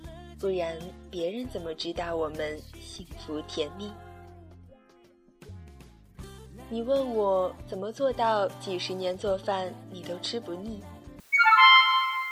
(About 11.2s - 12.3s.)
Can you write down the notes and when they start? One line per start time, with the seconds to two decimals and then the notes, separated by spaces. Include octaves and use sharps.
11.33 C#7
11.39 F6
11.45 A5
11.51 E6
11.57 C6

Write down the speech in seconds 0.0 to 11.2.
不然别人怎么知道我们幸福甜蜜？你问我怎么做到几十年做饭你都吃不腻？